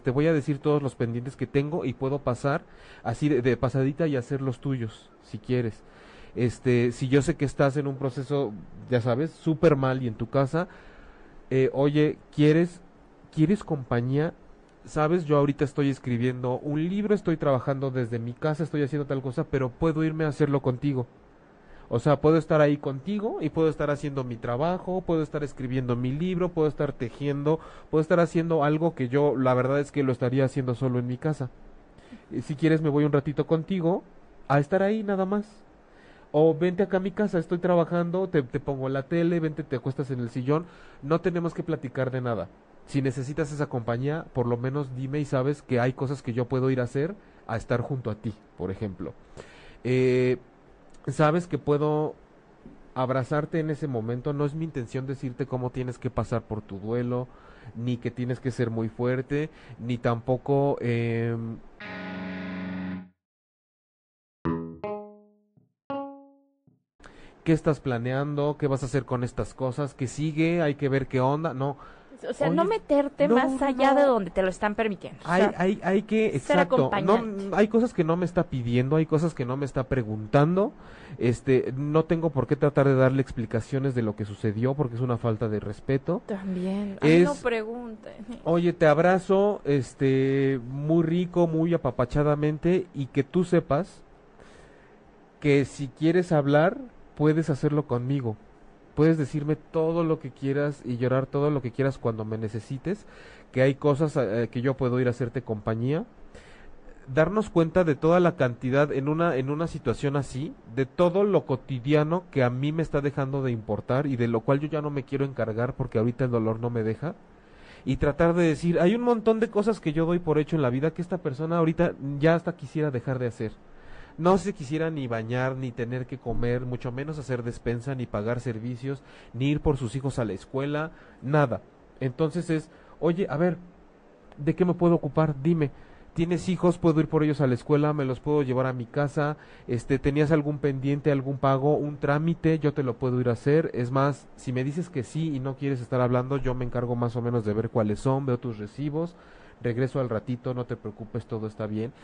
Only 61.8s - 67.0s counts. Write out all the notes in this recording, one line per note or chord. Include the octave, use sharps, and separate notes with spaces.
F#2 G#3
E2
G#3
C#4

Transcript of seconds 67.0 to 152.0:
qué estás planeando, qué vas a hacer con estas cosas, que sigue, hay que ver qué onda. No, O sea, no meterte más allá de donde te lo están permitiendo. Hay, hay, hay que, exacto, no, hay cosas que no me está pidiendo, hay cosas que no me está preguntando, este, no tengo por qué tratar de darle explicaciones de lo que sucedió porque es una falta de respeto. También, Ay, no pregunte. Oye, te abrazo, este, muy rico, muy apapachadamente y que tú sepas que si quieres hablar, puedes hacerlo conmigo. Puedes decirme todo lo que quieras y llorar todo lo que quieras cuando me necesites, que hay cosas eh, que yo puedo ir a hacerte compañía. Darnos cuenta de toda la cantidad en una en una situación así, de todo lo cotidiano que a mí me está dejando de importar y de lo cual yo ya no me quiero encargar porque ahorita el dolor no me deja. Y tratar de decir, hay un montón de cosas que yo doy por hecho en la vida que esta persona ahorita ya hasta quisiera dejar de hacer no se quisiera ni bañar, ni tener que comer, mucho menos hacer despensa, ni pagar servicios, ni ir por sus hijos a la escuela, nada. Entonces es, oye, a ver, ¿de qué me puedo ocupar? Dime. ¿Tienes hijos? ¿Puedo ir por ellos a la escuela? ¿Me los puedo llevar a mi casa? Este, ¿Tenías algún pendiente, algún pago, un trámite? Yo te lo puedo ir a hacer. Es más, si me dices que sí y no quieres estar hablando, yo me encargo más o menos de ver cuáles son, veo tus recibos, regreso al ratito, no te preocupes, todo está bien.